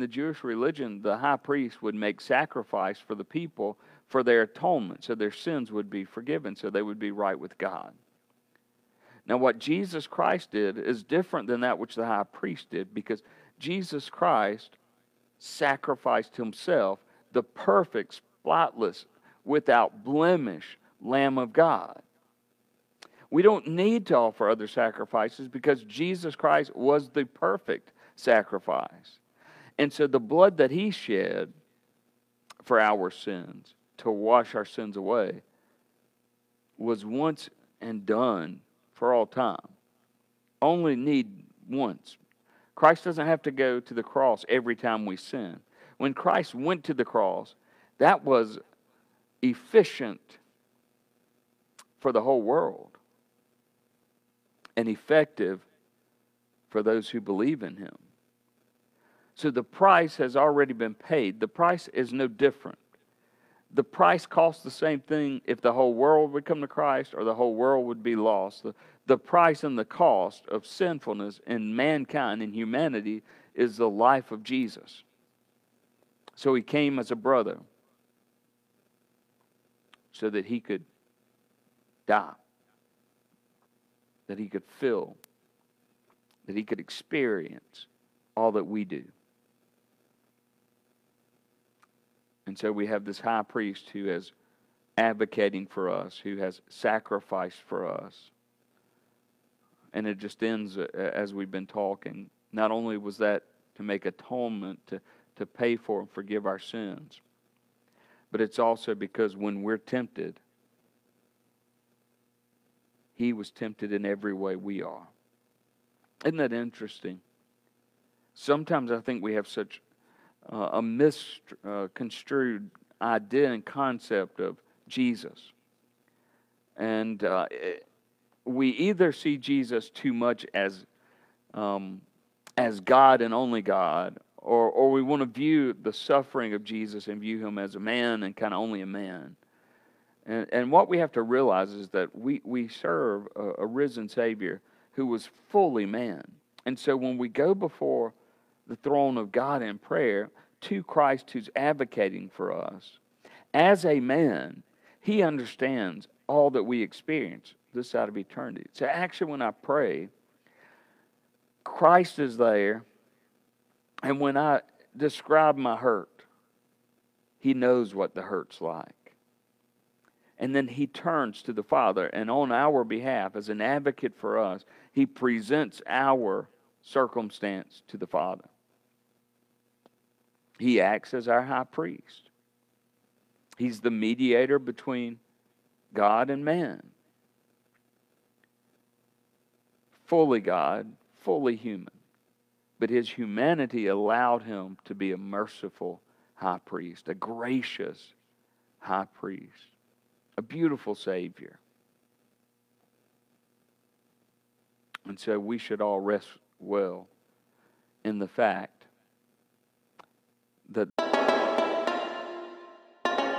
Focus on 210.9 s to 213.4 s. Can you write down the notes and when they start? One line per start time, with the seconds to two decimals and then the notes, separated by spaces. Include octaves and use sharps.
210.98 E4
211.13 C#4
211.28 E4
211.58 E4
211.87 F4
213.05 F4
213.18 C#4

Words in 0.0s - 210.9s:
the Jewish religion, the high priest would make sacrifice for the people for their atonement, so their sins would be forgiven, so they would be right with God. Now, what Jesus Christ did is different than that which the high priest did because Jesus Christ sacrificed himself, the perfect, spotless, without blemish Lamb of God. We don't need to offer other sacrifices because Jesus Christ was the perfect sacrifice. And so the blood that he shed for our sins, to wash our sins away, was once and done for all time. Only need once Christ doesn't have to go to the cross every time we sin. When Christ went to the cross, that was efficient for the whole world and effective for those who believe in him. So the price has already been paid. The price is no different. The price costs the same thing if the whole world would come to Christ or the whole world would be lost. The, the price and the cost of sinfulness in mankind and humanity is the life of Jesus. So he came as a brother so that he could die, that he could feel, that he could experience all that we do. And so we have this high priest who is advocating for us, who has sacrificed for us. And it just ends uh, as we've been talking. Not only was that to make atonement, to, to pay for and forgive our sins, but it's also because when we're tempted, he was tempted in every way we are. Isn't that interesting? Sometimes I think we have such uh, a misconstrued idea and concept of Jesus. And uh, we either see Jesus too much as, um, as God and only God, or, or we want to view the suffering of Jesus and view him as a man and kind of only a man. And, and what we have to realize is that we, we serve a, a risen Savior who was fully man. And so when we go before the throne of God in prayer to Christ who's advocating for us, as a man, he understands all that we experience this side of eternity. So actually, when I pray, Christ is there, and when I describe my hurt, he knows what the hurt's like. And then he turns to the Father, and on our behalf, as an advocate for us, he presents our circumstance to the Father. He acts as our high priest. He's the mediator between God and man. Fully God, fully human. But his humanity allowed him to be a merciful high priest, a gracious high priest, a beautiful Savior. And so we should all rest well in the fact that